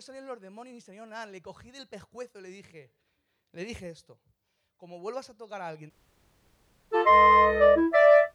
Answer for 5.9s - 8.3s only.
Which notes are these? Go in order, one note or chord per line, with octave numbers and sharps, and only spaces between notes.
F4 G4 A4
C#2 A4 D#5 C6
D5
E4
D5 E5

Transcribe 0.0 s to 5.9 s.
salieron los demonios ni salió nada. Le cogí del pescuezo y le dije, le dije esto. Como vuelvas a tocar a alguien